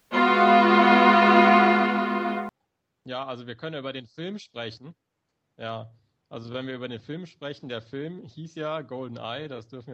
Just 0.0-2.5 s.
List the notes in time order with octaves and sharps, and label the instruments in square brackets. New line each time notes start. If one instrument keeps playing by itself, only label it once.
[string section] G#3 B3 F4 F#4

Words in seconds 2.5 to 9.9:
Ja, also wir können über den Film sprechen. Ja, also wenn wir über den Film sprechen, der Film hieß ja Golden Eye, das dürfen